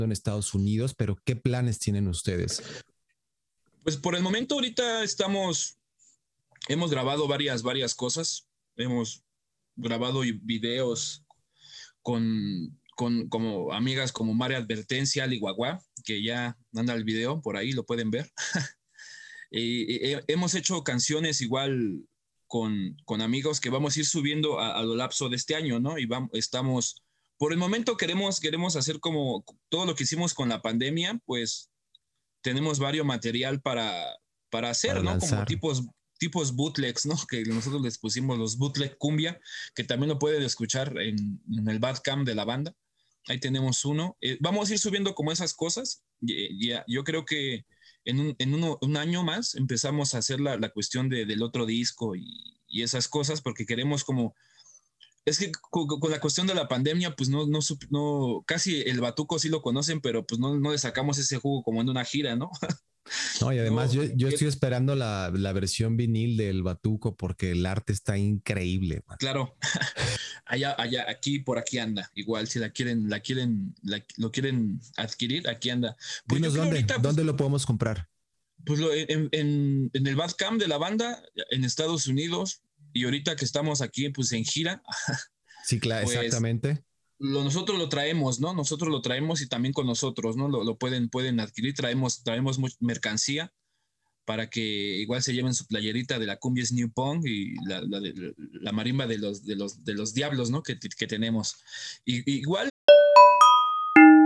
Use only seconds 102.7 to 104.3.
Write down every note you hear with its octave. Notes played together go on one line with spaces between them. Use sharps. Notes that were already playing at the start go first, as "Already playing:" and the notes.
D5
B5
D#6
D#4